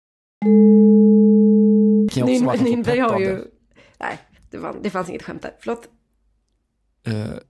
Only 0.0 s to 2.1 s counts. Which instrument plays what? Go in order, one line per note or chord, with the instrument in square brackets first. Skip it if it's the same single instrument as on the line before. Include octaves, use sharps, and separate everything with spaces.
[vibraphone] G#3 A4